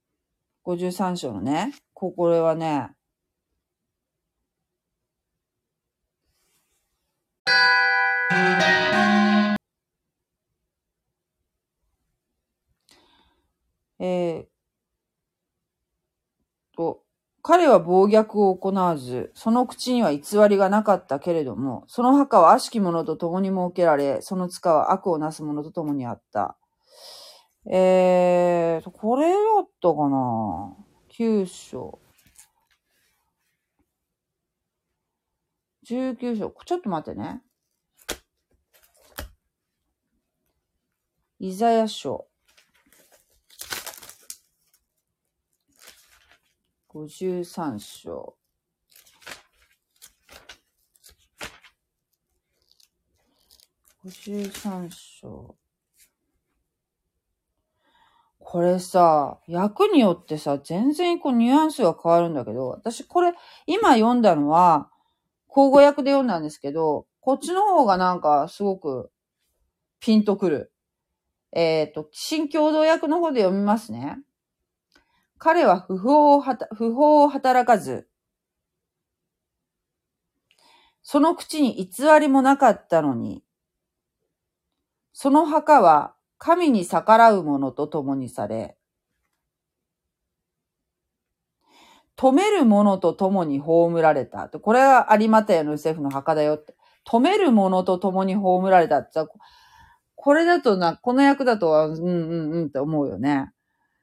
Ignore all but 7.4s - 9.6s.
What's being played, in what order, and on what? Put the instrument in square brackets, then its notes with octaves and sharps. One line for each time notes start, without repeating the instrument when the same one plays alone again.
[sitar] B4 [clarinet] G5 [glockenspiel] F#6 G#6 B6
[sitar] F3 [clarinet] G5
[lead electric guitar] F#4 E5 [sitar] D#5
[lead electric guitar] G#3 [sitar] F4 [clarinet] G5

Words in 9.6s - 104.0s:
えー、と、彼は暴虐を行わず、その口には偽りがなかったけれども、その墓は悪しき者と共に設けられ、その塚は悪をなす者と共にあった。えーと、これだったかな？九章。19章。ちょっと待ってね。イザヤ書。53章。53章。これさ、役によってさ、全然こうニュアンスが変わるんだけど、私これ、今読んだのは、口語訳で読んだんですけど、こっちの方がなんかすごくピンとくる。えっ、ー、と、新共同訳の方で読みますね。彼は不法を不法を働かず、その口に偽りもなかったのに、その墓は神に逆らう者と共にされ、止める者と共に葬られた。これは有馬テのヨセフの墓だよって。止める者と共に葬られたって。これだとな、この役だと、うんうんうんって思うよね。